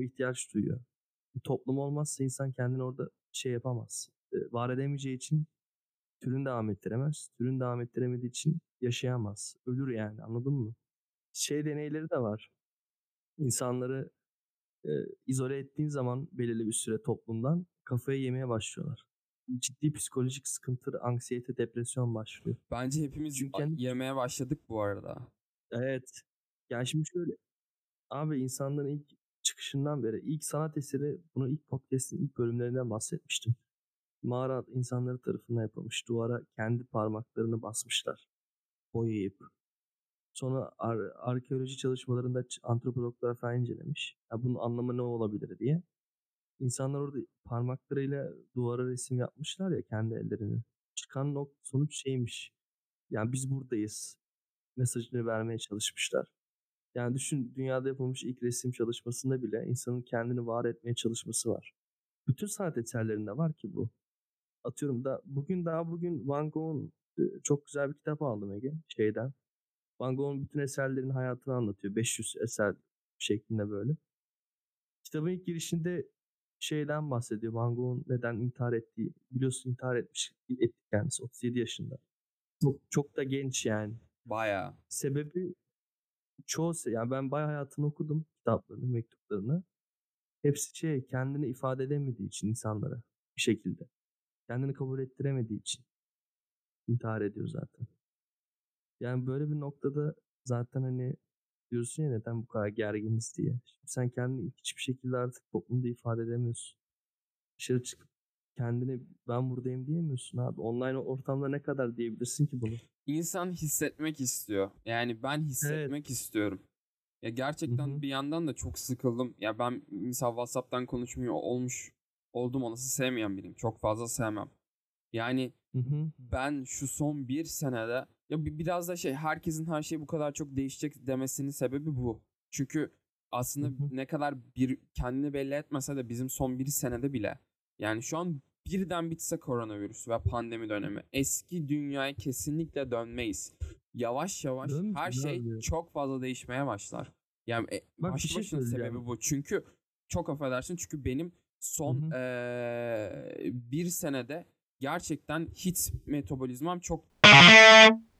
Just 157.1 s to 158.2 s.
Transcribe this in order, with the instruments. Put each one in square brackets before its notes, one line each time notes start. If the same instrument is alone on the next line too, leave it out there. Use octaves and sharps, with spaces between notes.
[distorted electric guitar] G#3
C#3
F3
A3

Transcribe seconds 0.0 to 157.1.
ihtiyaç duyuyor. Bir toplum olmazsa insan kendini orada şey yapamaz. Ee, Var edemeyeceği için türünü devam ettiremez. Türünü devam ettiremediği için yaşayamaz. Ölür yani anladın mı? Şey deneyleri de var. İnsanları e, izole ettiğin zaman belirli bir süre toplumdan kafaya yemeye başlıyorlar. Ciddi psikolojik sıkıntı, anksiyete, depresyon başlıyor. Bence hepimiz Çünkü yemeye başladık bu arada. Evet. Yani şimdi şöyle. Abi insanların ilk çıkışından beri ilk sanat eseri bunu ilk podcast'in ilk bölümlerinden bahsetmiştim. Mağara insanları tarafından yapılmış. Duvara kendi parmaklarını basmışlar. Boyayıp. Sonra ar- arkeoloji çalışmalarında antropologlar falan incelemiş. Ya bunun anlamı ne olabilir diye. İnsanlar orada parmaklarıyla duvara resim yapmışlar ya kendi ellerini. Çıkan nok sonuç şeymiş. Yani biz buradayız. Mesajını vermeye çalışmışlar. Yani düşün dünyada yapılmış ilk resim çalışmasında bile insanın kendini var etmeye çalışması var. Bütün sanat eserlerinde var ki bu. Atıyorum da bugün daha bugün Van Gogh'un e, çok güzel bir kitap aldım Ege şeyden. Van Gogh'un bütün eserlerin hayatını anlatıyor. 500 eser şeklinde böyle. Kitabın ilk girişinde şeyden bahsediyor. Van Gogh'un neden intihar ettiği. Biliyorsun intihar etmiş etti kendisi 37 yaşında. Çok, çok da genç yani. Bayağı. Sebebi çoğu yani ben bayağı hayatını okudum kitaplarını, mektuplarını. Hepsi şey kendini ifade edemediği için insanlara bir şekilde. Kendini kabul ettiremediği için intihar ediyor zaten. Yani böyle bir noktada zaten hani diyorsun ya neden bu kadar gerginiz diye. Şimdi sen kendini hiçbir şekilde artık toplumda ifade edemiyorsun. Dışarı çıkıp kendini ben buradayım diyemiyorsun abi. Online ortamda ne kadar diyebilirsin ki bunu? İnsan hissetmek istiyor. Yani ben hissetmek evet. istiyorum. Ya gerçekten Hı-hı. bir yandan da çok sıkıldım. Ya ben misal WhatsApp'tan konuşmuyor olmuş oldum onası sevmeyen biriyim. Çok fazla sevmem. Yani Hı-hı. ben şu son bir senede ya biraz da şey herkesin her şey bu kadar çok değişecek demesinin sebebi bu. Çünkü aslında hı hı. ne kadar bir kendini belli etmese de bizim son bir senede bile yani şu an birden bitse koronavirüs ve pandemi dönemi eski dünyaya kesinlikle dönmeyiz. Yavaş yavaş Dön, her şey abi. çok fazla değişmeye başlar. Yani e, Bak, başlı şey sebebi bu. Çünkü çok affedersin çünkü benim son ee, bir senede gerçekten hit metabolizmam çok